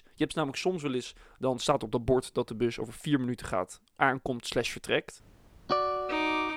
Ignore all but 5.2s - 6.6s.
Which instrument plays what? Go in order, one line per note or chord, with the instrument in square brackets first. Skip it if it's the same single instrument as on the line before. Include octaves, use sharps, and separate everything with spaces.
[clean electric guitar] F#4 D5
[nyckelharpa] D#4 D6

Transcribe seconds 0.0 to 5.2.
Je hebt namelijk soms wel eens, dan staat op dat bord dat de bus over vier minuten gaat, aankomt slash vertrekt.